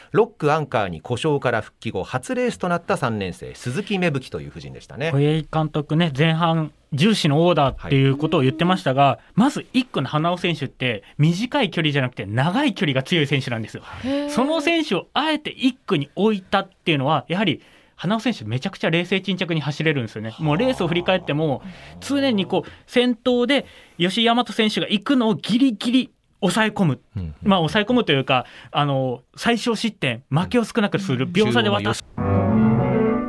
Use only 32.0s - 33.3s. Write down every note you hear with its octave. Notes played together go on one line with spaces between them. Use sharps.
G2 B2
F#3
C2 A2
C2
B2 F#3
A3
D4